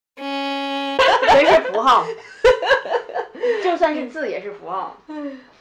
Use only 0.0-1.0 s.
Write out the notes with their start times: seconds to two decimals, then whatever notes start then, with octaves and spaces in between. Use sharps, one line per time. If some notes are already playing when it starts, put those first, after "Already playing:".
0.20 C#4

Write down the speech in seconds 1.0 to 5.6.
全是符号，就算是字也是符号。